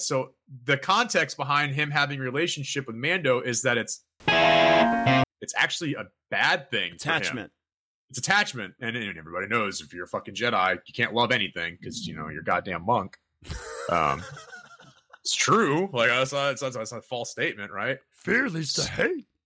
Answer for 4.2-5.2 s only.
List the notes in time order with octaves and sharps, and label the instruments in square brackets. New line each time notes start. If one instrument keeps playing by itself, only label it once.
[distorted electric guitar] E4 G#4 [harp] G#6
[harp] F5 A5 C6
F4 G#5
A#3 G6
C#4 A#4
[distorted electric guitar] C3 [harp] F5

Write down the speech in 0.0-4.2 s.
So the context behind him having a relationship with Mando is that it's